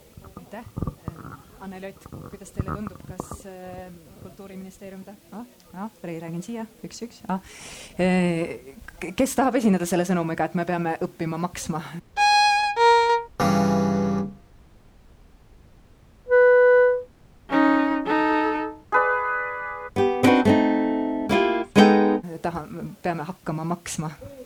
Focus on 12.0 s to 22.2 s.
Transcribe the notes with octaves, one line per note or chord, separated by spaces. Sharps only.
G#5
A#4
G2 C#3 E3
B4
C#4 D#4
D#4 A4
G#4 B4 D5
B3 G4
B3 C4 D4 D#4 F#4 B4
A3 C4 D#4
A#3 E4 F4 G4
G#3 B3 D#4 E4 A4 G5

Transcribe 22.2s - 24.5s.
taha, peame hakkama maksma?